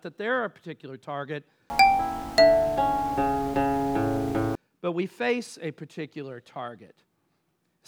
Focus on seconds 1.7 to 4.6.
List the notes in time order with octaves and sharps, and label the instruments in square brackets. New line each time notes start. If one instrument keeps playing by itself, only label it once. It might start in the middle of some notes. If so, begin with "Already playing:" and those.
Already playing: [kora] A#3 C#4
[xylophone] G5
[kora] E4
[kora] D3 [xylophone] E5
[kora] C#4
C#3
C#3
A2
A2